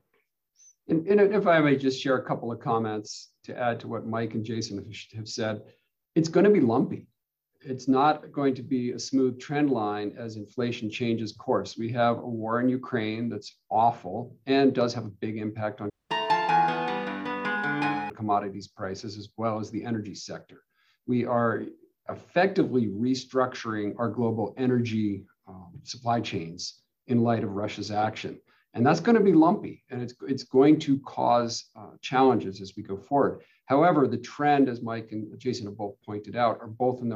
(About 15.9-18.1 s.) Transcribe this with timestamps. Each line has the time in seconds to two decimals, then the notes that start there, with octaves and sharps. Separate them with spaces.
16.11 A3 A#5
16.30 F3 A5
16.49 E2 G#5
16.68 B3
16.88 G3
17.07 G2
17.25 B3
17.45 G#3
17.63 D3
17.82 G#2 G#5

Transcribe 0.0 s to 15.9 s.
And, and if I may just share a couple of comments to add to what Mike and Jason have said, it's going to be lumpy it's not going to be a smooth trend line as inflation changes course. We have a war in Ukraine that's awful and does have a big impact on